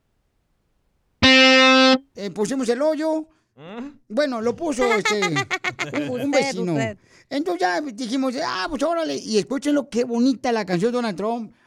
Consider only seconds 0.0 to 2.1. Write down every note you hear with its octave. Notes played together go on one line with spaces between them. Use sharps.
C4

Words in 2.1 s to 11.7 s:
Eh, pusimos el hoyo. Bueno, lo puso este, un, un vecino. Entonces ya dijimos, ah, pues órale. Y escúchenlo, qué bonita la canción de Donald Trump.